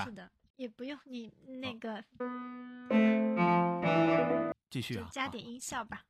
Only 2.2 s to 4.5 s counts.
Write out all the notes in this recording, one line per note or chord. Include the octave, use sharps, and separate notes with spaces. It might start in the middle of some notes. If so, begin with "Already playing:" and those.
Already playing: B3
A3 C4
F3
E3 D4
E4
D4
B3
B3